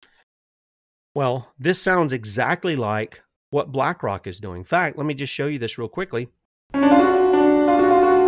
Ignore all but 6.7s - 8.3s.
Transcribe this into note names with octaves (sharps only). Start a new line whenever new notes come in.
C#4
D4
F4
F#4
D4
F4
F#4
F4
F#4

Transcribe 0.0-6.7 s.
Well, this sounds exactly like what BlackRock is doing. In fact, let me just show you this real quickly.